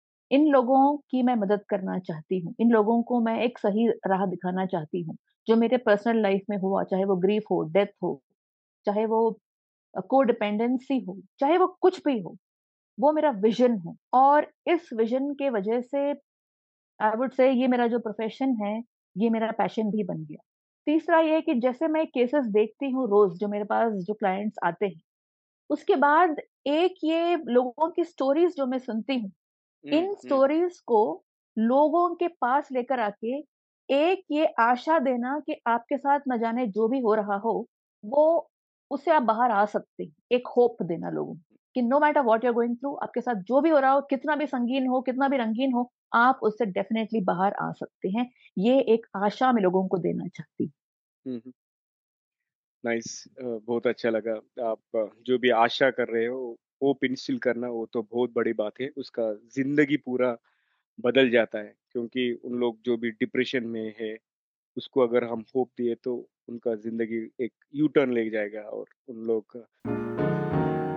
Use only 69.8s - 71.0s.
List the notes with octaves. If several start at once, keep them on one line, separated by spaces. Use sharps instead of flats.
A#2 G#3 D4 F4
D3 F3 G#3 D#4
F#2 D#3 F#3 A#3